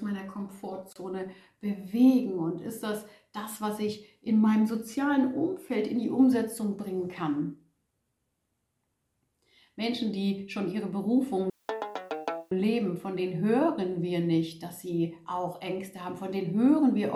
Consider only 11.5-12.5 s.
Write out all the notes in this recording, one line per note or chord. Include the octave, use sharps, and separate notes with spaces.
A3
G#3
F#3
D#3
E3